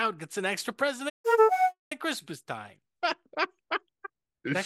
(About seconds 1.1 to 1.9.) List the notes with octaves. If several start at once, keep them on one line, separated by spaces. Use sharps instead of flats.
A#4
A4
F#5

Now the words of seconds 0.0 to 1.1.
out gets an extra present